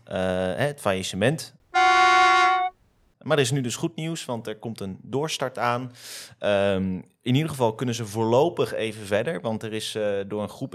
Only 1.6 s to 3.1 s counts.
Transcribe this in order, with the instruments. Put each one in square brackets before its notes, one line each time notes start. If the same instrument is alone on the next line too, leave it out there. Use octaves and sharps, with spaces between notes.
[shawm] F4 [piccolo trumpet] F#4 [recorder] F#5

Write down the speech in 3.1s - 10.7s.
Maar er is nu dus goed nieuws, want er komt een doorstart aan. Um, in ieder geval kunnen ze voorlopig even verder, want er is door een groep